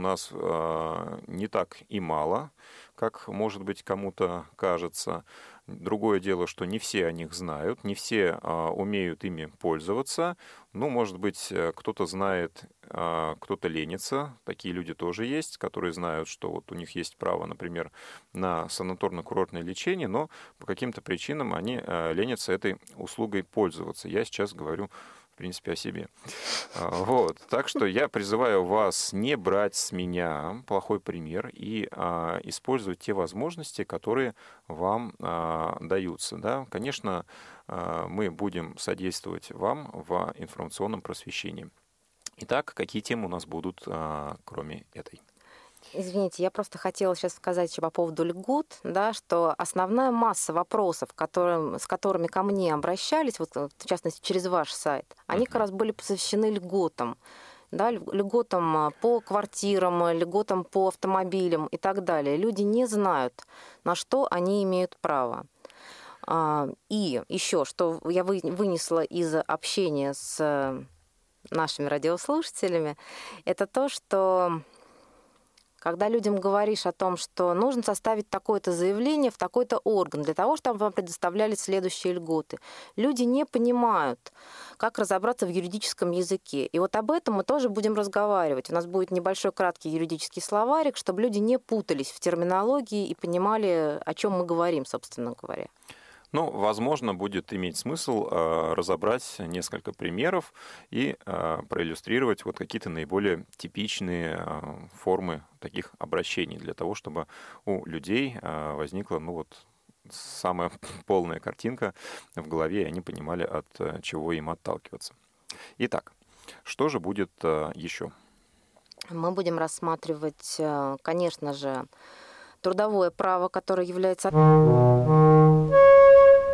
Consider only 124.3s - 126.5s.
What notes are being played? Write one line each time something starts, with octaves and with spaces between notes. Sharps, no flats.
D#3
B2
D#3
C#5